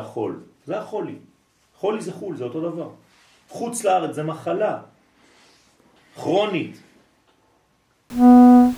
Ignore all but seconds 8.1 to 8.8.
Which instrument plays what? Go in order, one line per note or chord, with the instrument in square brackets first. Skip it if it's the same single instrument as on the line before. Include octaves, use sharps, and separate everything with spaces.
[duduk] B3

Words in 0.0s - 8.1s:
החול, זה החולי. חולי זה חול, זה אותו דבר. חוץ לארץ זה מחלה כרונית,